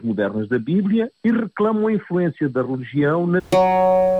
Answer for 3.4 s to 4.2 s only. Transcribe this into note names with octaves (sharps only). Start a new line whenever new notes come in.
F#3